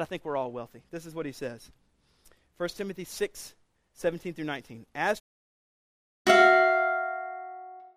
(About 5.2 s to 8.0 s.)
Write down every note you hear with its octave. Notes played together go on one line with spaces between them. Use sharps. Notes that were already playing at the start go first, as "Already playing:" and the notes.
F#4 E5 F5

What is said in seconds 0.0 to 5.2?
I think we're all wealthy. This is what he says 1 Timothy 6, 17 through 19. As